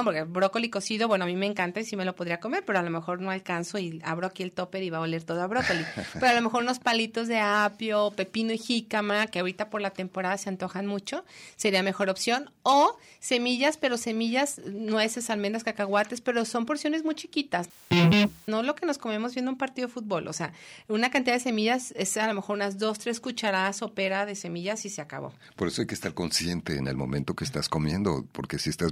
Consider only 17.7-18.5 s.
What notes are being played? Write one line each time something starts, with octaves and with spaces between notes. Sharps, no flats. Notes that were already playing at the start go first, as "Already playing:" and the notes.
F3
G#3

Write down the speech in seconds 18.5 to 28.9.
no lo que nos comemos viendo un partido de fútbol. O sea, una cantidad de semillas es a lo mejor unas dos, tres cucharadas opera de semillas y se acabó. Por eso hay que estar consciente en el momento que estás comiendo, porque si estás